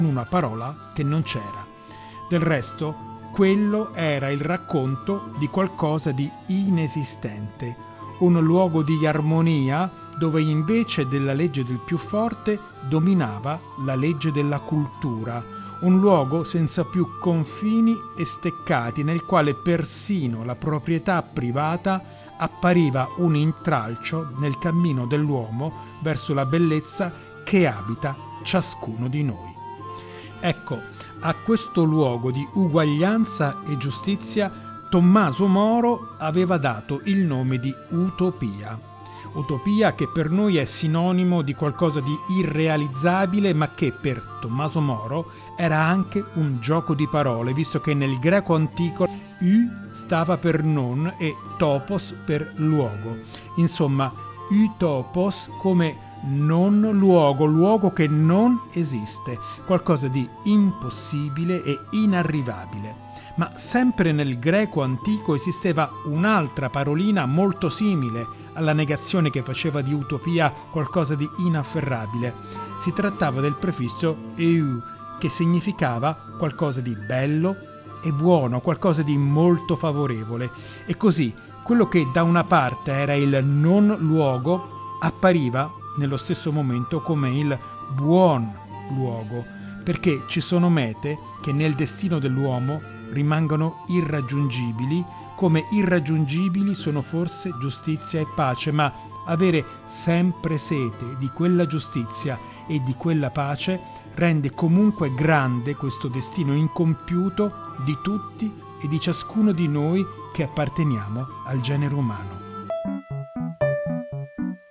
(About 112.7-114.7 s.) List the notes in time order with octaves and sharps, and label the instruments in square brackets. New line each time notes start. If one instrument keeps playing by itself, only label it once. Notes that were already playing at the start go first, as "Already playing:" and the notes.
Already playing: [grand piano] E5
[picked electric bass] G3 C#4
C#3
E3 B3
[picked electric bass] C#3 [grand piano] D5
[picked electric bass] E3 B3
C#3
F#3 B3 D4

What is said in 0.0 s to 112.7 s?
una parola che non c'era. Del resto, quello era il racconto di qualcosa di inesistente, un luogo di armonia dove invece della legge del più forte dominava la legge della cultura, un luogo senza più confini e steccati nel quale persino la proprietà privata appariva un intralcio nel cammino dell'uomo verso la bellezza che abita ciascuno di noi. Ecco, a questo luogo di uguaglianza e giustizia Tommaso Moro aveva dato il nome di utopia. Utopia che per noi è sinonimo di qualcosa di irrealizzabile, ma che per Tommaso Moro era anche un gioco di parole, visto che nel greco antico U stava per non e topos per luogo. Insomma, utopos come non luogo, luogo che non esiste, qualcosa di impossibile e inarrivabile. Ma sempre nel greco antico esisteva un'altra parolina molto simile alla negazione che faceva di utopia qualcosa di inafferrabile. Si trattava del prefisso eu, che significava qualcosa di bello e buono, qualcosa di molto favorevole. E così quello che da una parte era il non luogo appariva nello stesso momento come il buon luogo, perché ci sono mete che nel destino dell'uomo rimangono irraggiungibili, come irraggiungibili sono forse giustizia e pace, ma avere sempre sete di quella giustizia e di quella pace rende comunque grande questo destino incompiuto di tutti e di ciascuno di noi che apparteniamo al genere umano.